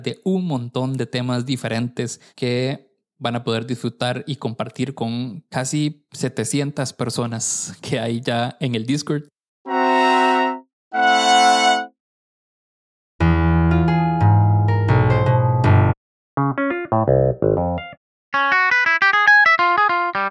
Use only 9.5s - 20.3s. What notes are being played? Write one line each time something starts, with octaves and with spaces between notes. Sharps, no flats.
C4 F#4 E5 A#5
A3 C4 E4 E5 F#5
E2
F4
G#4
G#2
A#4
B1
C5
B2
G1
C#3
C#4
F4
A2
C2
G#1
F2
F5
C#4
F#4
B4
E4
G4
G#4
G#5
E5
F4
G#4
F4
G3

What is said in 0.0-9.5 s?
de un montón de temas diferentes que van a poder disfrutar y compartir con casi 700 personas que hay ya en el Discord.